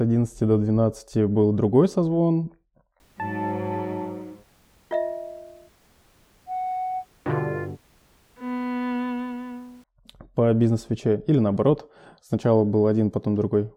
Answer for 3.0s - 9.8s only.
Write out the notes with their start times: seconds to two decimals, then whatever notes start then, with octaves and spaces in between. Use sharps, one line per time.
3.20 G#2 F#3 D#4 A5
4.91 F4 D#5 E5
6.47 F#5
7.26 G2 B2 D3 F4
8.39 B3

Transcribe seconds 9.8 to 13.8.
по бизнес-свече, или наоборот, сначала был один, потом другой.